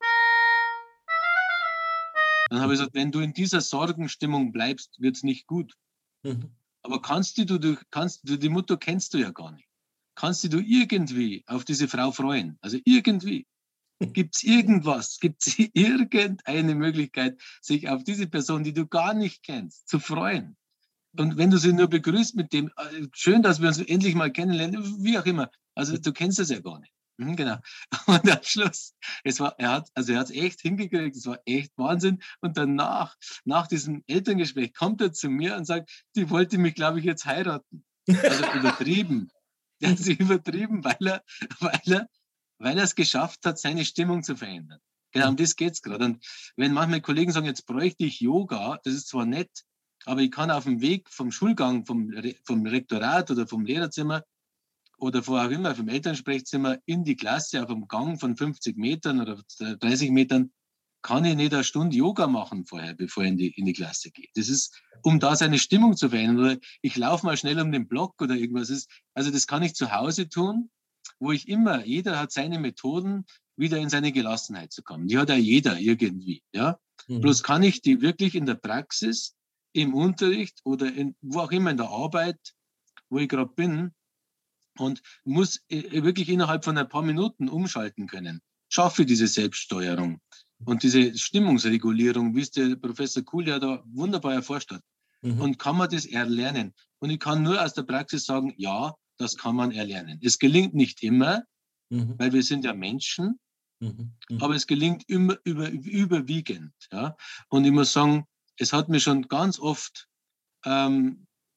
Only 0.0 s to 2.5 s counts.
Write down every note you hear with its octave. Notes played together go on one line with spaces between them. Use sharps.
A#4
E5
F5
F#5
F5
E5
D#5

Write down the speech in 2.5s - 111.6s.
Dann habe ich gesagt, wenn du in dieser Sorgenstimmung bleibst, wird's nicht gut. Mhm. Aber kannst du, du kannst du, die Mutter kennst du ja gar nicht. Kannst du irgendwie auf diese Frau freuen? Also irgendwie. Gibt es irgendwas? Gibt es irgendeine Möglichkeit, sich auf diese Person, die du gar nicht kennst, zu freuen? Und wenn du sie nur begrüßt mit dem, äh, schön, dass wir uns endlich mal kennenlernen, wie auch immer. Also du kennst es ja gar nicht. Mhm, genau. Und am Schluss, es war, er hat, also er hat es echt hingekriegt, es war echt Wahnsinn. Und danach, nach diesem Elterngespräch, kommt er zu mir und sagt, die wollte mich, glaube ich, jetzt heiraten. Also übertrieben. Der hat sich übertrieben, weil er, weil er weil er es geschafft hat, seine Stimmung zu verändern. Genau, um das geht's gerade. Und wenn manchmal Kollegen sagen, jetzt bräuchte ich Yoga, das ist zwar nett, aber ich kann auf dem Weg vom Schulgang, vom, vom Rektorat oder vom Lehrerzimmer oder wo auch immer, vom Elternsprechzimmer in die Klasse auf einem Gang von 50 Metern oder 30 Metern, kann ich nicht eine Stunde Yoga machen vorher, bevor ich in die, in die Klasse gehe. Das ist, um da seine Stimmung zu verändern. Oder ich laufe mal schnell um den Block oder irgendwas. Also das kann ich zu Hause tun wo ich immer, jeder hat seine Methoden, wieder in seine Gelassenheit zu kommen. Die hat ja jeder irgendwie, ja. Mhm. Bloß kann ich die wirklich in der Praxis, im Unterricht oder in, wo auch immer in der Arbeit, wo ich gerade bin, und muss äh, wirklich innerhalb von ein paar Minuten umschalten können. Schaffe diese Selbststeuerung und diese Stimmungsregulierung, wie es der Professor Kuhl ja da wunderbar erforscht hat. Mhm. Und kann man das erlernen? Und ich kann nur aus der Praxis sagen, ja, das kann man erlernen. Es gelingt nicht immer, mhm. weil wir sind ja Menschen, mhm. Mhm. aber es gelingt immer über, überwiegend. Ja? Und ich muss sagen, es hat mir schon ganz oft ähm,